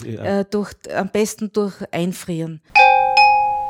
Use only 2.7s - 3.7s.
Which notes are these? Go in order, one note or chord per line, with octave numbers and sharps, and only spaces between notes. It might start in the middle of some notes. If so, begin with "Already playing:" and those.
C5 G5 G#5
G#5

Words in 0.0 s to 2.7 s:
In eine, äh, durch, am besten durch Einfrieren.